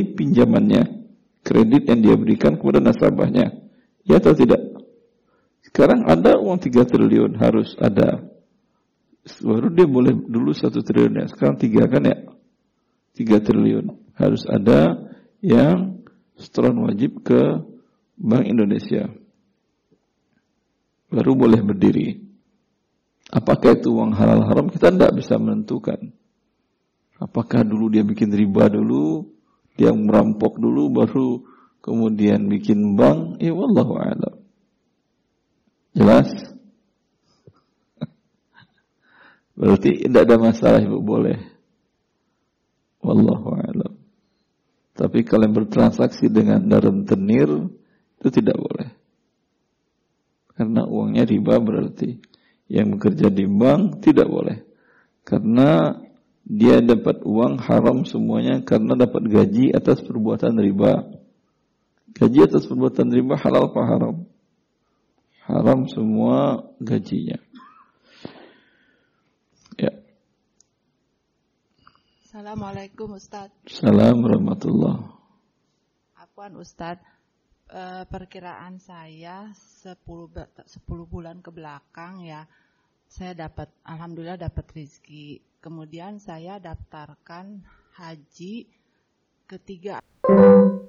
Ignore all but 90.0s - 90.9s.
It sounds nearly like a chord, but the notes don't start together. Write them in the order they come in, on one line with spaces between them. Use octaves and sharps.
C5 G3 F#3 B4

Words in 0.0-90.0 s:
pinjamannya? Kredit yang dia berikan kepada nasabahnya. Ya atau tidak? Sekarang ada uang 3 triliun harus ada. Baru dia boleh dulu 1 triliun ya. Sekarang 3 kan ya? 3 triliun. Harus ada yang setoran wajib ke Bank Indonesia. Baru boleh berdiri. Apakah itu uang halal haram kita tidak bisa menentukan. Apakah dulu dia bikin riba dulu, dia merampok dulu baru kemudian bikin bank, ya wallahu a'lam. Jelas? Berarti tidak ada masalah ibu boleh. Wallahu a'lam. Tapi kalau yang bertransaksi dengan dalam tenir itu tidak boleh. Karena uangnya riba berarti yang bekerja di bank tidak boleh. Karena dia dapat uang haram semuanya karena dapat gaji atas perbuatan riba. Gaji atas perbuatan riba halal apa haram? Haram semua gajinya. Ya. Assalamualaikum Ustaz. Assalamualaikum warahmatullahi Apaan Ustaz? uh, perkiraan saya 10 10 bulan ke belakang ya saya dapat alhamdulillah dapat rezeki. Kemudian saya daftarkan haji ketiga